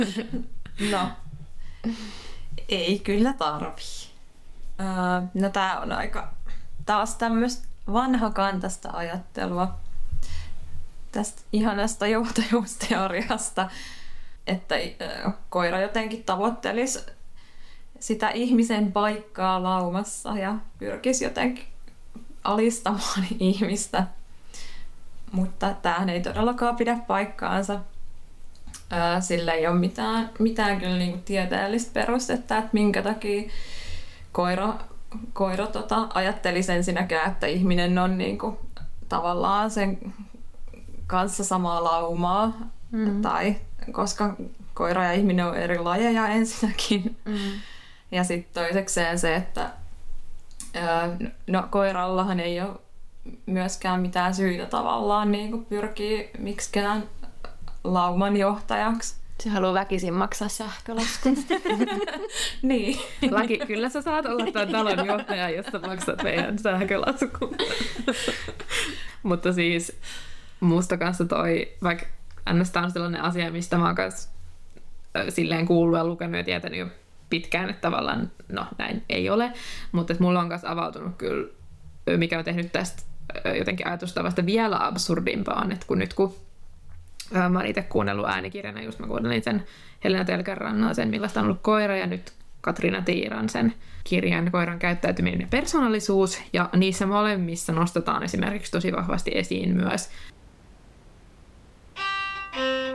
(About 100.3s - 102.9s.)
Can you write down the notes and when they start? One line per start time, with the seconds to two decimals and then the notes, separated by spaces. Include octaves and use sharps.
101.96 G4
102.53 C4